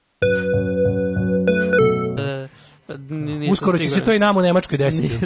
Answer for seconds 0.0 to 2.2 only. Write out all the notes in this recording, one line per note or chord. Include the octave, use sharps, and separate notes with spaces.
F#2 B4
F#2
F#2
F#2
A3 B4
B4
B2 A4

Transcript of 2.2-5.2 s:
da, da. Ni- nisam Uskoro će se to i nama u Nemačkoj desiti.